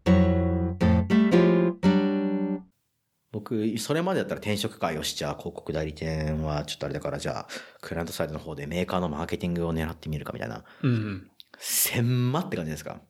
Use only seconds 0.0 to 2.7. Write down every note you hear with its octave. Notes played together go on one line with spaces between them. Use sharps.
F2 F#3 E4 C#5
F2 A2 A4
G3 A3 E5
F3 G#3 E4 F4 G4 C#5
F#3 G3 D4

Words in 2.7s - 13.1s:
僕、それまでだったら転職会をしちゃ、広告代理店はちょっとあれだから、じゃあ、クライアントサイドの方でメーカーのマーケティングを狙ってみるかみたいな。うん。千万って感じですか？